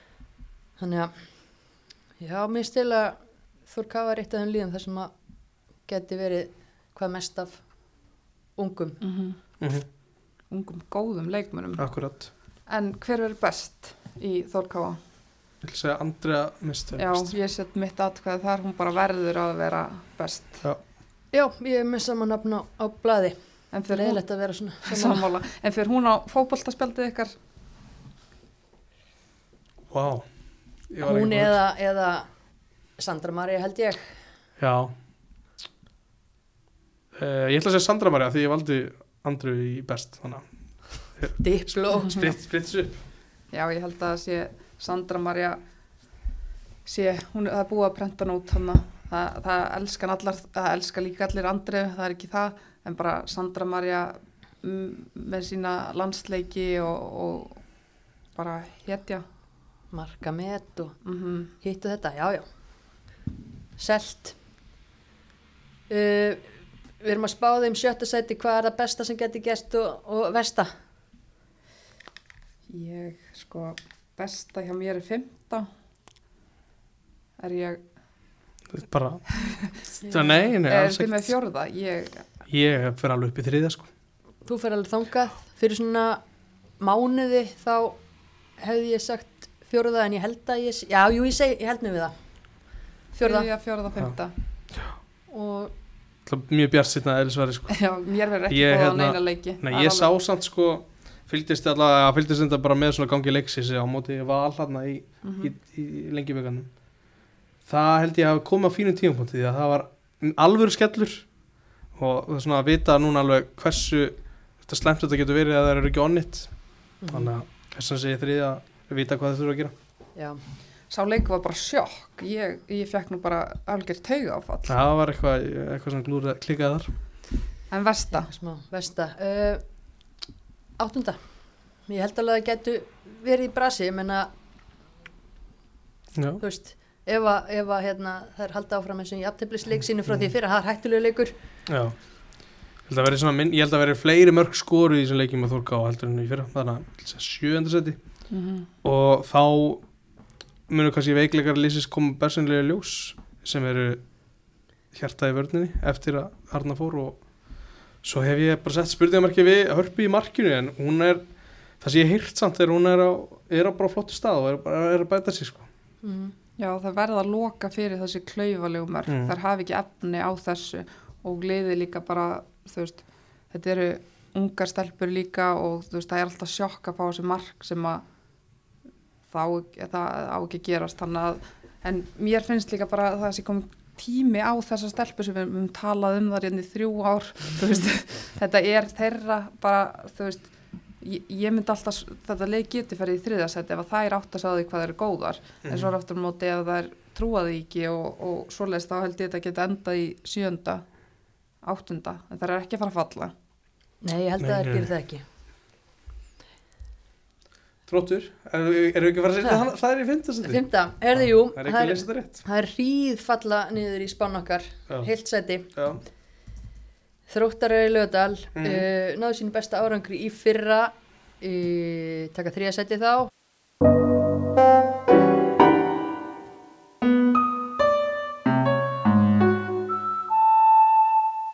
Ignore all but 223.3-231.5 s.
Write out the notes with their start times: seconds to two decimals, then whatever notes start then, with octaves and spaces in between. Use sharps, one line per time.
223.81 G1 D#5
224.57 C4
225.08 E3 G3 C#4 F#4 B4
225.60 D4 G4 F#5 G5 A#5 B5
227.02 B3
227.35 D#6
227.79 D5
228.46 C3
228.66 C#5
229.05 G#2
229.40 F#4
229.89 E6
230.29 A5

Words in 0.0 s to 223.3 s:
Þannig að, já, mér stila Þór Kafa er eitt af þeim líðum þar sem að geti verið hvað mest af ungum. mm ungum góðum leikmennum akkurat En hver verður best í Þórkáa? ég vil segja Andrea mist Já, ég set mitt atkvæði þar, hún bara verður að vera best Já, ég er með sama nafn á, á blaði. En Það er fyrir hún, leiðilegt að vera svona. sammála, en fyrir hún á fótboltaspjaldið ykkar wow. Ég Hún eða, eða Sandra Maria held ég. já uh, ég ætla að segja Sandra Maria því ég valdi Andru í best þannig að Diplo. spritt þessu Já, ég held að sé Sandra Maria sé, hún er búið að prenta nút hann það, það elskan allar, það elska líka allir andri, það er ekki það en bara Sandra Maria mm, með sína landsleiki og, og bara hetja Marka met og mm hittu þetta, já, já. Selt. Uh, við erum að spá þeim sjötta sæti hvað er það besta sem geti gæst og, og versta. Ég, sko, besta hjá mér er fymta er ég bara það nei, nei, er alls þið með ekki fjórða? Ég, ég fer alveg upp í þriða sko. Þú fer alveg þangað. Fyrir svona mánuði þá hefði ég sagt fjóruða en ég held að ég, já, jú, ég, seg, ég held mig við það. Fjórða. Þriðja, fjórða, fymta Og Það er mjög bjart sýtna eðlisværi sko. Já, mér verður ekki á hérna, neina leiki. Nei, ég sá samt sko fylgdist allavega, fylgdist þetta bara með svona gangi leiksis á móti val hérna í, Mhm. í, í, í lengjubikanum það held ég að koma á fínum tímapunkti því að það var alvöru skellur og það er svona að vita núna alveg hversu þetta slemt þetta getur verið að það eru ekki onnit. Mhm. þannig að þess að segja þriði að vita hvað þau þurfa að gera. Já, Sá leikur var bara sjokk, ég, ég fekk nú bara algjör tauga áfall. það var eitthvað, eitthvað sem glúra klikaði þar. En versta, smá, vesta. Uh, Áttunda. Ég held alveg að það getu verið í brasi ég menna, já, þú veist ef að, ef að hérna, það er halda áfram eins og í aftöflisleik sínu frá því fyrir að það er hættulegu leikur. Já. Ég held minn, ég held að veri fleiri mörg skoru í þessum leikjum að þórka á heldur en í fyrra þannig að sjöönda seti. Mm og þá munum kannski veikleikar lýsis koma bersinlega ljós sem eru hjarta í vörninni eftir að Arna fór og svo hef ég bara sett spurningamarki við hörpi í markinu en hún er það sem ég heyrt samt er hún er á, er á bara flottu stað og er, bara, er að bæta sig sko. mm. já það verða að loka fyrir þessi klaufalegu mörg, Mm. þær hafi ekki efni á þessu og gleði líka bara, veist, þetta eru ungar stelpur líka og veist, það er alltaf sjokk að fá þessi mark sem að það, á- það á ekki gerast að, en mér finnst líka bara að það sé komið tími á þessa stelpur sem við höfum talað um það hérna í þrjú ár, þú veist, þetta er þeirra bara, þú veist, ég, ég myndi alltaf, þetta leik geti ferið í þriðasætti ef að það er átt að sagða því hvað það eru góðar. En svo er aftur á móti ef það er trúaði ekki og, og svoleiðist þá held ég þetta geta endað í sjönda, áttunda en það er ekki að fara að falla. Nei, ég held Nei, að það gerir það ekki Þróttur, erum við ekki að fara að setja það, það er í fimmtasæti Fymta, er þið jú Það er er, er hríð falla niður í spán okkar. Heilt sæti. Þróttar er í lögadal Mhm. uh, náðu sín besta árangri í fyrra. Uh, taka þrija seti þá.